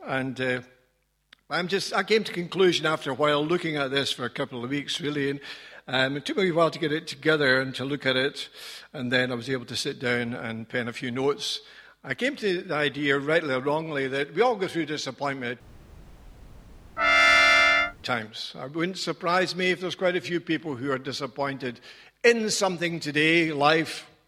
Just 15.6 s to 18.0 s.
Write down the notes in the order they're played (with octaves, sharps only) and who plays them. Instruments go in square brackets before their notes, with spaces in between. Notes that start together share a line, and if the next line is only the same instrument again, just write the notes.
[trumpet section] G3 D4 E5 F5